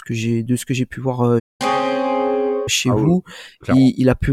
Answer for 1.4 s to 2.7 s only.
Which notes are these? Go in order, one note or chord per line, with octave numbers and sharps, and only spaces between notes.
C4 C#4 G#4